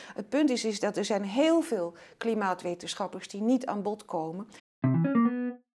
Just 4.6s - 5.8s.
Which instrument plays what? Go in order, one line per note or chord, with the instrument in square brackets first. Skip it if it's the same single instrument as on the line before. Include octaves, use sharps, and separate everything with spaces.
[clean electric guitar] C3
E3
C#4
A#3
B3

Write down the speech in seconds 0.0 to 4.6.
het punt is, is dat er zijn heel veel klimaatwetenschappers die niet aan bod komen.